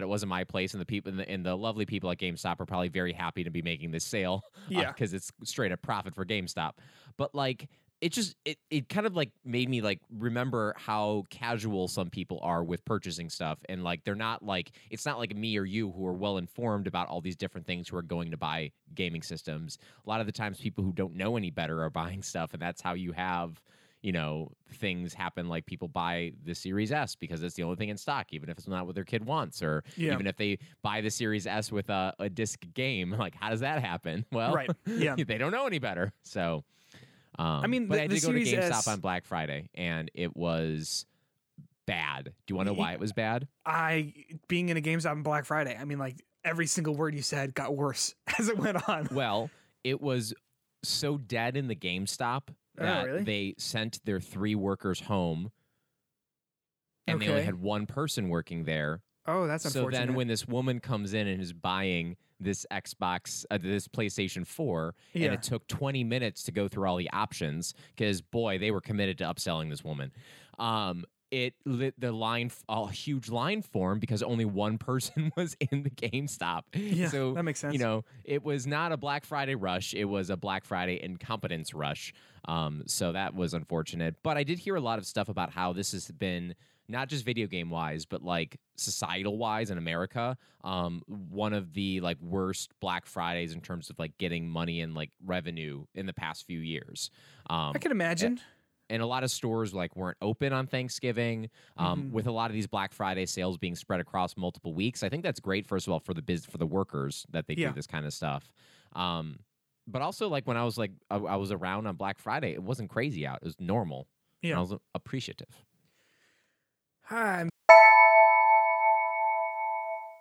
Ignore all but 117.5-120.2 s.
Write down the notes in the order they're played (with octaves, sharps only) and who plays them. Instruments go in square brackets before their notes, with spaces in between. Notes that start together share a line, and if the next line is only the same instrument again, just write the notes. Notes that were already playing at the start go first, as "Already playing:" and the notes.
[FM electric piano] E5 A5 B5 C#7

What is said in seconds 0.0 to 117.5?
it wasn't my place, and the people and the, and the lovely people at GameStop are probably very happy to be making this sale, Yeah. because it's straight up profit for GameStop. But like, it just it it kind of like made me like remember how casual some people are with purchasing stuff, and like they're not like it's not like me or you who are well informed about all these different things who are going to buy gaming systems. A lot of the times, people who don't know any better are buying stuff, and that's how you have you know, things happen like people buy the Series S because it's the only thing in stock, even if it's not what their kid wants, or Yeah. even if they buy the Series S with a, a disc game. Like, how does that happen? Well, Right. Yeah. they don't know any better. So, um, I mean, but the- I did go to GameStop S on Black Friday, and it was bad. Do you want to know why it was bad? I being in a GameStop on Black Friday. I mean, like every single word you said got worse as it went on. Well, it was so dead in the GameStop that Oh, really? they sent their three workers home, and they only had one person working there. Oh, that's So unfortunate. then, when this woman comes in and is buying this Xbox, uh, this PlayStation 4, Yeah. and it took 20 minutes to go through all the options, because boy, they were committed to upselling this woman. Um, it lit the line, a huge line form because only one person was in the GameStop. Yeah, so that makes sense. You know, it was not a Black Friday rush; it was a Black Friday incompetence rush. Um, so that was unfortunate. But I did hear a lot of stuff about how this has been not just video game wise, but like societal wise in America, um, one of the like worst Black Fridays in terms of like getting money and like revenue in the past few years. Um, I can imagine. And a lot of stores like weren't open on Thanksgiving. Um, With a lot of these Black Friday sales being spread across multiple weeks, I think that's great. First of all, for the biz for the workers that they Yeah. do this kind of stuff. Um, but also, like when I was like I, I was around on Black Friday, it wasn't crazy out. It was normal. Yeah. and I was appreciative. I'm